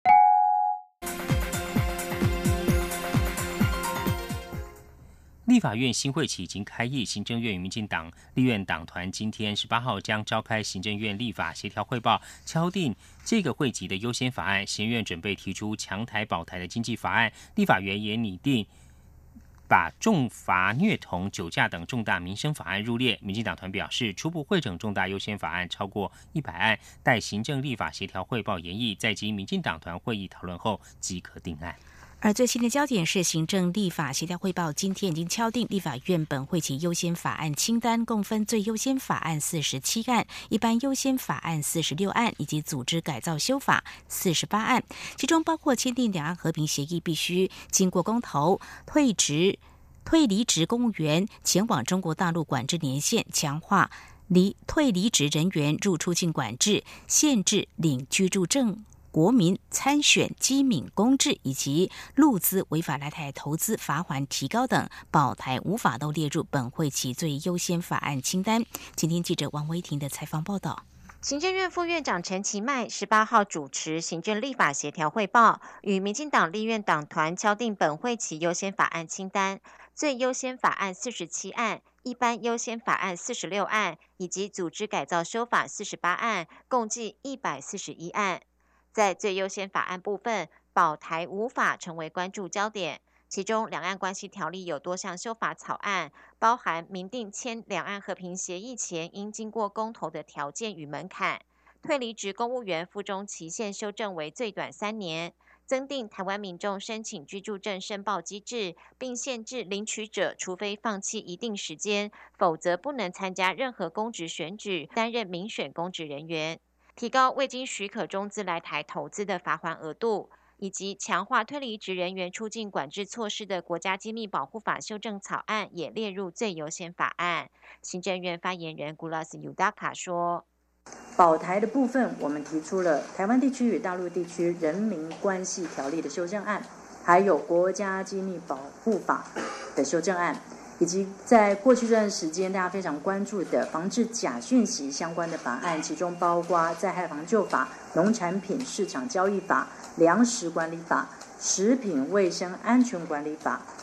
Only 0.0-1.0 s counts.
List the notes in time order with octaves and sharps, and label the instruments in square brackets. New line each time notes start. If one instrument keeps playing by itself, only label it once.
[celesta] F#5 G#5